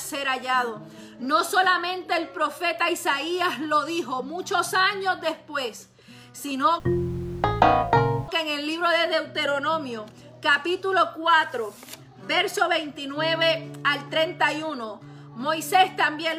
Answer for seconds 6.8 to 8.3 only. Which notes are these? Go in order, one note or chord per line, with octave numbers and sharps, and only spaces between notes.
F2 C3 F4
A1 G#4
D#3 B3 C#4 B4 C#5 F5
A#2 C#3 A#4 E5 G#5 C6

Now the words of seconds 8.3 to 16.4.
que en el libro de Deuteronomio, capítulo 4, verso 29 al 31, Moisés también